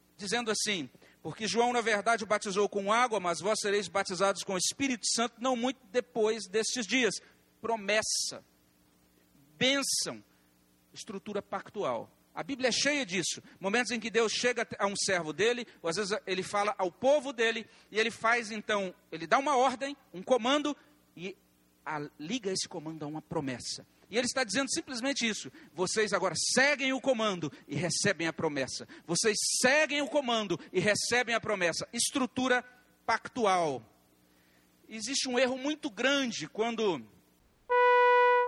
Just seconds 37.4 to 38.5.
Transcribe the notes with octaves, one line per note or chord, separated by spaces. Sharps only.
B4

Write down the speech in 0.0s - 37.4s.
dizendo assim: Porque João, na verdade, batizou com água, mas vós sereis batizados com o Espírito Santo não muito depois destes dias. Promessa, bênção, estrutura pactual. A Bíblia é cheia disso. Momentos em que Deus chega a um servo dele, ou às vezes ele fala ao povo dele, e ele faz então, ele dá uma ordem, um comando, e liga esse comando a uma promessa. E ele está dizendo simplesmente isso. Vocês agora seguem o comando e recebem a promessa. Vocês seguem o comando e recebem a promessa. Estrutura pactual. Existe um erro muito grande quando